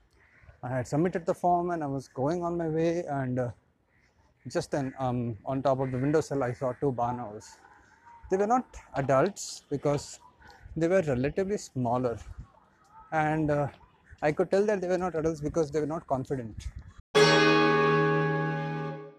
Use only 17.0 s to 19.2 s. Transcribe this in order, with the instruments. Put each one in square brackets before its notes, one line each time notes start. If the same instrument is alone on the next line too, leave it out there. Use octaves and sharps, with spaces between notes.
[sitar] D#2 C#4 G#4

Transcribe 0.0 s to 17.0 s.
I had submitted the form and I was going on my way and. Uh, just then um, on top of the windowsill i saw two barn owls they were not adults because they were relatively smaller. And uh, i could tell that they were not adults because they were not confident.